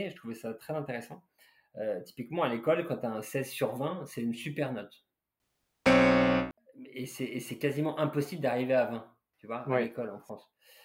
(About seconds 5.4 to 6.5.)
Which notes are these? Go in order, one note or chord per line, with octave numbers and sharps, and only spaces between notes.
B1 C4 C#5 C#7